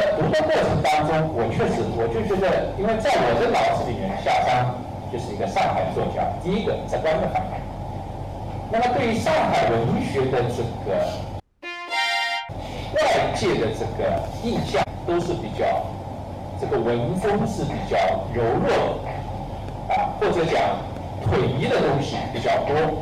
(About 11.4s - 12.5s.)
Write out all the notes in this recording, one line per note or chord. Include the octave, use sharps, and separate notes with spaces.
F4
F5 G5 A#5 A#6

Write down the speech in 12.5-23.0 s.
外界的这个印象，都是比较。这个文风是比较柔弱的，啊，或者讲统一的东西比较多，